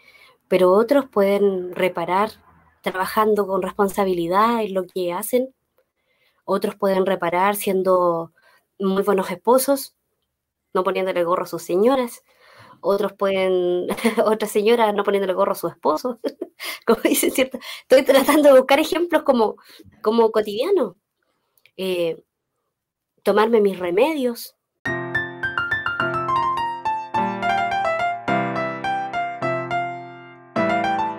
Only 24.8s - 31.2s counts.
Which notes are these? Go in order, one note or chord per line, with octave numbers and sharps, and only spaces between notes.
C3 F3 A#6
A6
G6
F6
A6
F6
C3 F3 F6
E6
C6
A#5
C6
A#5
A5
A#2 G3 A5
F5
G5
F5
G5
E5
F5
C3 E3 G3 F5
E5
G5
F5
C3 F3 E5
F5
A2 E3 G3 E5
F5
G5
A5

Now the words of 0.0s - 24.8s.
pero otros pueden reparar trabajando con responsabilidad en lo que hacen, otros pueden reparar siendo muy buenos esposos, no poniéndole gorro a sus señoras, otros pueden, otra señora no poniéndole gorro a su esposo, como dicen, ¿cierto? Estoy tratando de buscar ejemplos como, como cotidianos. Eh, tomarme mis remedios,